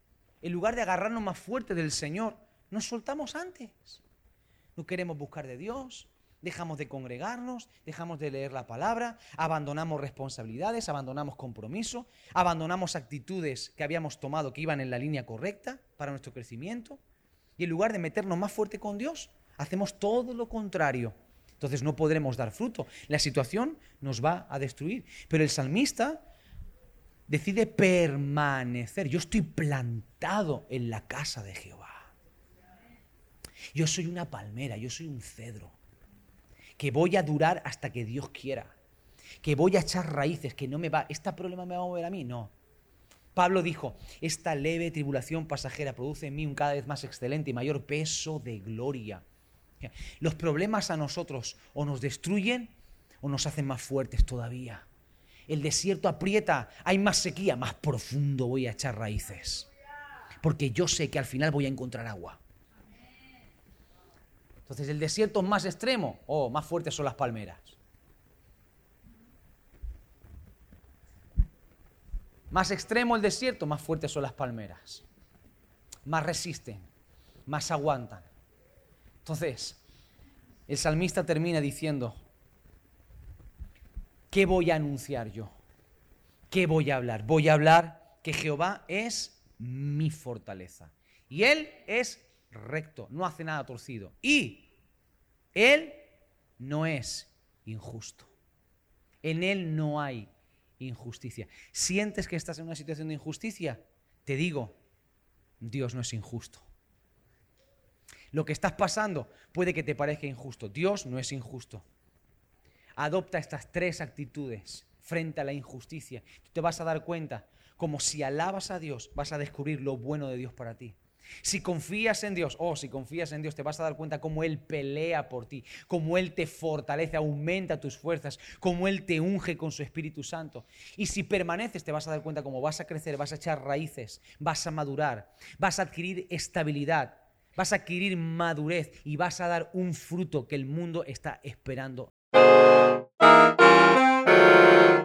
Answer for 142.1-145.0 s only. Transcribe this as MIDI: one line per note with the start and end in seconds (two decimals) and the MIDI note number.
142.33 142.94 47
142.33 142.94 50
142.33 142.94 56
142.33 142.94 68
142.33 142.94 72
143.20 143.47 52
143.20 143.47 58
143.20 143.47 63
143.20 143.47 68
143.20 143.47 76
143.59 143.95 52
143.59 143.95 55
143.59 143.95 61
143.59 143.95 65
143.59 143.95 70
143.95 144.19 60
144.25 144.97 51
144.25 144.97 53
144.25 144.97 54
144.25 144.97 56
144.25 144.97 57
144.25 144.97 65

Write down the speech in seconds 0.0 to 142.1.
En lugar de agarrarnos más fuerte del Señor, nos soltamos antes no queremos buscar de Dios, dejamos de congregarnos, dejamos de leer la palabra, abandonamos responsabilidades, abandonamos compromiso, abandonamos actitudes que habíamos tomado que iban en la línea correcta para nuestro crecimiento. Y en lugar de meternos más fuerte con Dios, hacemos todo lo contrario. Entonces no podremos dar fruto. La situación nos va a destruir. Pero el salmista decide permanecer. Yo estoy plantado en la casa de Jehová. Yo soy una palmera, yo soy un cedro, que voy a durar hasta que Dios quiera, que voy a echar raíces, que no me va, ¿este problema me va a mover a mí? No. Pablo dijo, esta leve tribulación pasajera produce en mí un cada vez más excelente y mayor peso de gloria. Los problemas a nosotros o nos destruyen o nos hacen más fuertes todavía. El desierto aprieta, hay más sequía, más profundo voy a echar raíces. Porque yo sé que al final voy a encontrar agua. Entonces el desierto más extremo, oh, más fuertes son las palmeras. Más extremo el desierto, más fuertes son las palmeras. Más resisten, más aguantan. Entonces, el salmista termina diciendo, ¿qué voy a anunciar yo? ¿Qué voy a hablar? Voy a hablar que Jehová es mi fortaleza. Y Él es recto, no hace nada torcido. Y Él no es injusto. En Él no hay injusticia. ¿Sientes que estás en una situación de injusticia? Te digo, Dios no es injusto. Lo que estás pasando puede que te parezca injusto. Dios no es injusto. Adopta estas tres actitudes frente a la injusticia. Tú te vas a dar cuenta, como si alabas a Dios, vas a descubrir lo bueno de Dios para ti. Si confías en Dios, oh, si confías en Dios, te vas a dar cuenta cómo Él pelea por ti, cómo Él te fortalece, aumenta tus fuerzas, cómo Él te unge con su Espíritu Santo. Y si permaneces, te vas a dar cuenta cómo vas a crecer, vas a echar raíces, vas a madurar, vas a adquirir estabilidad, vas a adquirir madurez y vas a dar un fruto que el mundo está esperando